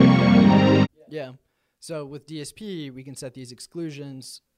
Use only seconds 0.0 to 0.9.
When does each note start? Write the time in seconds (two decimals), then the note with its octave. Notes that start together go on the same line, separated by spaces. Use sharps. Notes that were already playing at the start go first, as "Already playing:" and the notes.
Already playing: F2 C3 G3 A#3 C#6
0.35 G#2 D#3 G3 C4 A#5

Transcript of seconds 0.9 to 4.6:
Yeah. So with DSP, we can set these exclusions